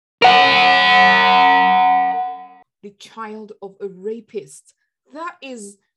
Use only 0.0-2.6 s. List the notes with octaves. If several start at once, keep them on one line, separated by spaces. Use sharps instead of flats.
A#4 F#5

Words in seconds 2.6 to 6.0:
the child of a rapist. That is